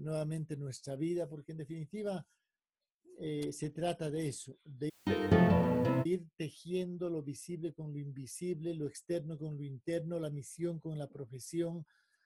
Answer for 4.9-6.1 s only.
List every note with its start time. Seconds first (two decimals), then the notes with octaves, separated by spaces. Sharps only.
5.07 D#4 F4 G4 A4 A#4
5.31 C3 F3 F#3 A3 D#4 A4
5.50 E2 B2 A5
5.63 B2
5.85 C3 E4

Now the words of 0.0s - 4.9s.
nuevamente nuestra vida, porque en definitiva eh, se trata de eso, de